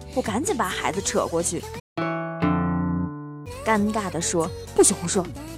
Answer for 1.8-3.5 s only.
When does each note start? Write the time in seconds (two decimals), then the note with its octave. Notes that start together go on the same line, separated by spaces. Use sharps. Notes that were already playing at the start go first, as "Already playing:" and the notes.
1.97 E3 C#5
2.42 F2 D3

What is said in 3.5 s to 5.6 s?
尴尬地说：“不许胡说。”